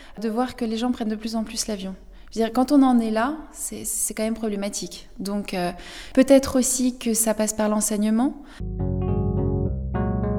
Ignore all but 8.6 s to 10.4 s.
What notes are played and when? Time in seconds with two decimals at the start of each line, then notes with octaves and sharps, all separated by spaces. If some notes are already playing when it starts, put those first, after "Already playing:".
Already playing: G#1 F#3 F#4
8.79 F#2 C#3 F#3
9.01 F#4
9.08 G#1 G#3 G#4
9.37 F#2 C#3 F#3
9.66 C2
9.94 A#2 F#3 G#3 F#4
10.23 G#3